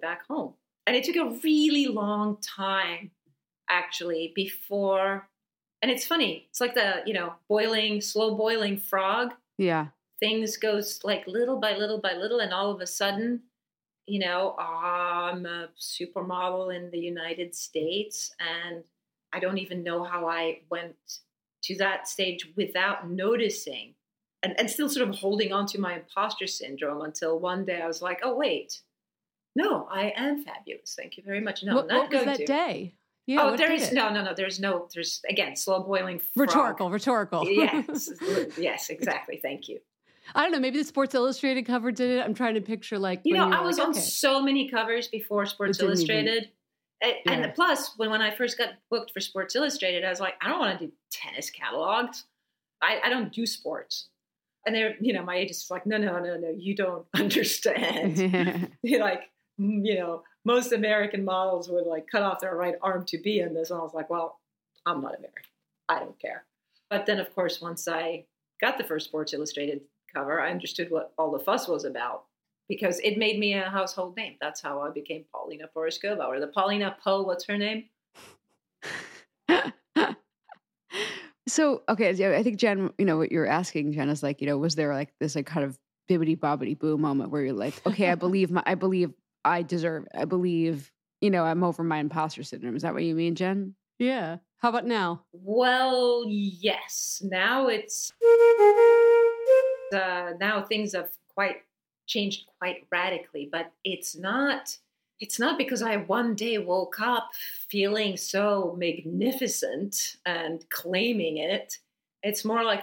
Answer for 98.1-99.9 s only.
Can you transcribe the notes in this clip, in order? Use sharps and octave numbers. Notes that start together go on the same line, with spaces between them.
A#4
A#4
G#4
A#4
C5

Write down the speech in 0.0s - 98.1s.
back home. And it took a really long time actually before and it's funny, it's like the, you know, boiling, slow boiling frog. Yeah. Things goes like little by little by little, and all of a sudden, you know, I'm a supermodel in the United States, and I don't even know how I went to that stage without noticing and, and still sort of holding on to my imposter syndrome until one day I was like, oh, wait, no, I am fabulous. Thank you very much. No, what, not what was that to. day? Yeah, oh, there is no, no, no. There's no. There's again slow boiling. Rhetorical, rhetorical. yes, yes, exactly. Thank you. I don't know. Maybe the Sports Illustrated cover did it. I'm trying to picture like you know. I was like, on okay. so many covers before Sports Illustrated. Eh, and, yeah. and plus, when, when I first got booked for Sports Illustrated, I was like, I don't want to do tennis catalogs. I, I don't do sports. And they're, you know, my agent's like, no, no, no, no, you don't understand. You're like, you know, most American models would like cut off their right arm to be in this. And I was like, well, I'm not American. I don't care. But then, of course, once I got the first Sports Illustrated cover, I understood what all the fuss was about because it made me a household name. That's how I became Paulina Porizkova, or the Paulina Poe. What's her name? so okay, I think Jen, you know what you're asking, Jen, is like, you know, was there like this like kind of bibbity bobbity boo moment where you're like, okay, I believe my, I believe I deserve, I believe, you know, I'm over my imposter syndrome. Is that what you mean, Jen? Yeah. How about now? Well, yes. Now it's